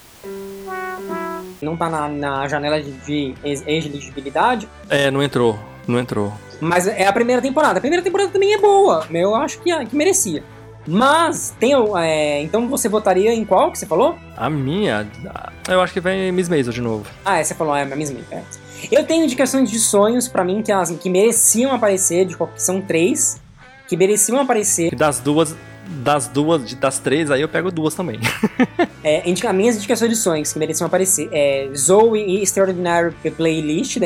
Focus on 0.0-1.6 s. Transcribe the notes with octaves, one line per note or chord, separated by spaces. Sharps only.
G3
F#4
G3
F#3 E4